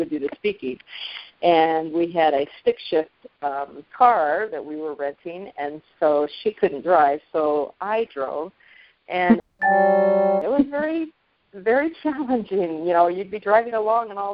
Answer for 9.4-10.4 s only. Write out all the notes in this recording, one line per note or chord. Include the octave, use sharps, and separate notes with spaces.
F#3 G3 G5 G#5 A6